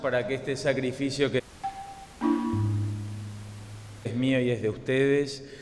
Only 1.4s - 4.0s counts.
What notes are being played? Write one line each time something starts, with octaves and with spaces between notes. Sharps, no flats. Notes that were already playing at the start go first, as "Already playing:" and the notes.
G5
A#3 D4 E4
G#2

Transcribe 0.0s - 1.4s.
para que este sacrificio que